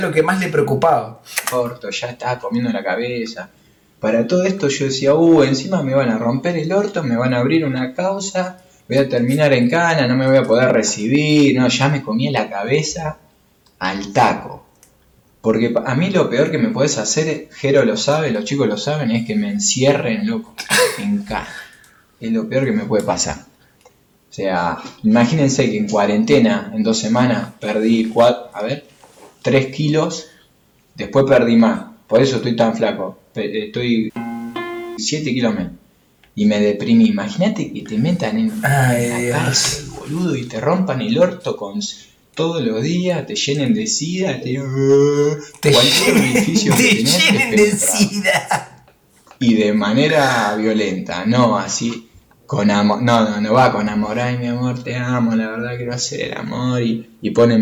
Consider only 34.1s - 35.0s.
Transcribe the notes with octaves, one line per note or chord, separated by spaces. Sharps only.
A#2
F4